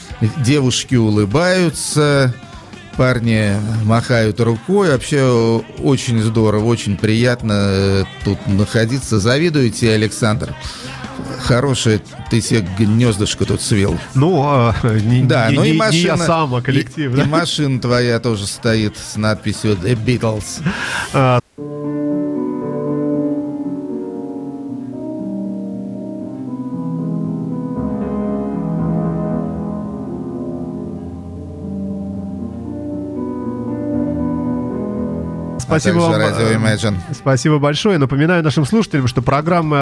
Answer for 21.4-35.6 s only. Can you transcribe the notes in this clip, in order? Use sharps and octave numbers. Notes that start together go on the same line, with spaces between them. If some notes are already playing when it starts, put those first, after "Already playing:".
D3
D4
F#3
B3
D3
D4
C#3
C#3
F#3
A#3
C#3
C#3
B2
D#4
G3
A#3
B2
D#4
C3
B3
E3
G#3
C3
B3
C#2
G#3
C#3
E3
C#2
G#3
E2
G#3
C3
F3
E2
G#3
F2
F2
D3
G3
F2
F2
A#2
D4
F#3
B3
A#2
D4
E2
B3
B2
G#3
E2
B3